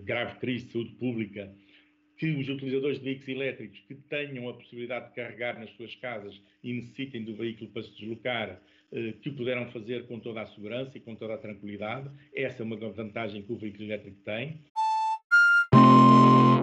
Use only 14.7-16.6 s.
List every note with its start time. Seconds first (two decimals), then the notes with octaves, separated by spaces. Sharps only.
14.76 A5
15.31 F6
15.73 C3 A3 C4 C6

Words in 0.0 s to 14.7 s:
grave crise de saúde pública, que os utilizadores de veículos elétricos que tenham a possibilidade de carregar nas suas casas e necessitem do veículo para se deslocar, que o puderam fazer com toda a segurança e com toda a tranquilidade. Essa é uma vantagem que o veículo elétrico tem,